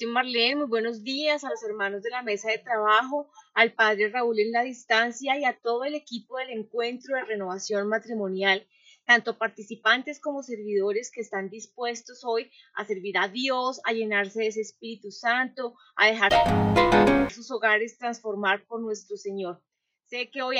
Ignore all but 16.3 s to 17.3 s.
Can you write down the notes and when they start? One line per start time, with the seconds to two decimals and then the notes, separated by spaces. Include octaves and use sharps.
16.31 D#5 F5 F#5 A#5
16.46 F2 G#2
16.76 F4 B4 C6
16.92 G#3 B3 D4 D#4 F4
17.07 C#4 G4